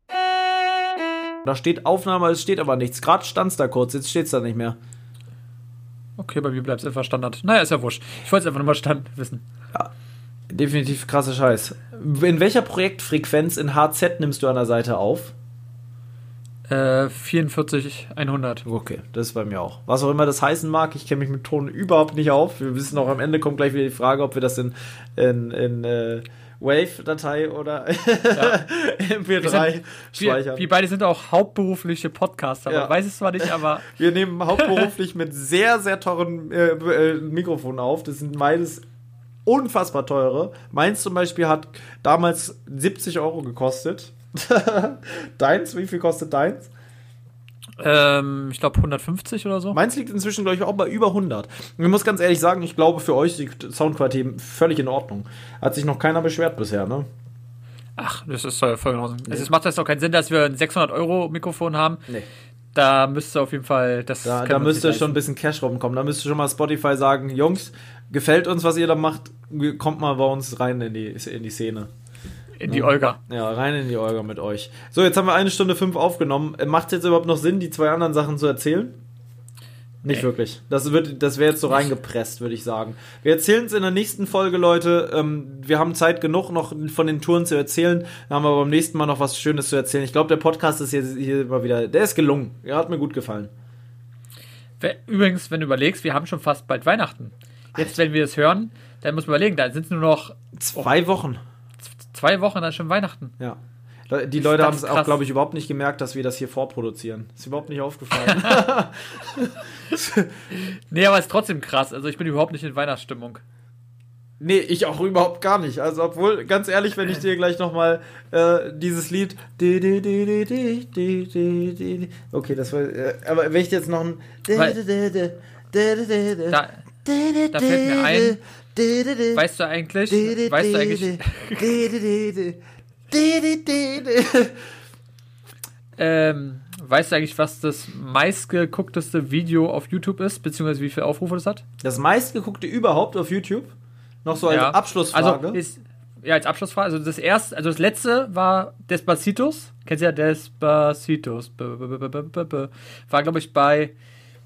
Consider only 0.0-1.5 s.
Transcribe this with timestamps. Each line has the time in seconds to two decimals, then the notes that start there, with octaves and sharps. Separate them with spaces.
0.11 F#4
0.97 E4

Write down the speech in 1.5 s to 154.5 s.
Da steht Aufnahme, es steht aber nichts. Gerade stand es da kurz, jetzt steht es da nicht mehr. Okay, bei mir bleibt es einfach Standard. Naja, ist ja wurscht. Ich wollte es einfach nur mal Stand wissen. Ja, definitiv krasser Scheiß. In welcher Projektfrequenz in HZ nimmst du an der Seite auf? Äh, 44, 100. Okay, das ist bei mir auch. Was auch immer das heißen mag, ich kenne mich mit Ton überhaupt nicht auf. Wir wissen auch am Ende kommt gleich wieder die Frage, ob wir das in, in, in äh, Wave-Datei oder ja. MP3 speichern. Wir, wir, beide sind auch hauptberufliche Podcaster, ja. weiß es zwar nicht, aber. wir nehmen hauptberuflich mit sehr, sehr teuren äh, äh, Mikrofonen auf. Das sind meines unfassbar teure. Meins zum Beispiel hat damals 70 Euro gekostet. deins, wie viel kostet deins? Ähm, ich glaube 150 oder so. Meins liegt inzwischen, glaube ich, auch bei über 100. Und ich muss ganz ehrlich sagen, ich glaube, für euch ist die Soundqualität völlig in Ordnung. Hat sich noch keiner beschwert bisher, ne? Ach, das ist voll in Ordnung. Nee. Es macht jetzt auch keinen Sinn, dass wir ein 600 Euro Mikrofon haben. Nee. Da müsste auf jeden Fall das. Da, da müsste schon ein bisschen Cash rumkommen. Da müsste schon mal Spotify sagen: Jungs, gefällt uns, was ihr da macht, kommt mal bei uns rein in die, in die Szene. In die Olga. Ja, rein in die Olga mit euch. So, jetzt haben wir eine Stunde fünf aufgenommen. Äh, macht es jetzt überhaupt noch Sinn, die zwei anderen Sachen zu erzählen? Nicht nee. wirklich. Das, das wäre jetzt so reingepresst, würde ich sagen. Wir erzählen es in der nächsten Folge, Leute. Ähm, wir haben Zeit genug, noch von den Touren zu erzählen. Da haben wir beim nächsten Mal noch was Schönes zu erzählen. Ich glaube, der Podcast ist hier, hier mal wieder. Der ist gelungen. Er hat mir gut gefallen. Übrigens, wenn du überlegst, wir haben schon fast bald Weihnachten. Jetzt, wenn wir es hören, dann muss man überlegen, da sind es nur noch. Zwei Wochen zwei Wochen, dann schon Weihnachten. Ja. Die Leute haben es auch, glaube ich, überhaupt nicht gemerkt, dass wir das hier vorproduzieren. Ist überhaupt nicht aufgefallen. nee, aber es ist trotzdem krass. Also ich bin überhaupt nicht in Weihnachtsstimmung. Nee, ich auch überhaupt gar nicht. Also obwohl, ganz ehrlich, wenn ich dir gleich nochmal äh, dieses Lied. Okay, das war. Äh, aber wenn ich jetzt noch ein. Da, da fällt mir ein, Weißt du eigentlich? Weißt du eigentlich? ähm, weißt du eigentlich, was das meistgeguckteste Video auf YouTube ist, beziehungsweise wie viele Aufrufe das hat? Das meistgeguckte überhaupt auf YouTube? Noch so als ja. Abschlussfrage? Also ist, ja, als Abschlussfrage. Also das erste, also das letzte war Despacitos. Kennst du ja Despacitos. War, glaube ich, bei,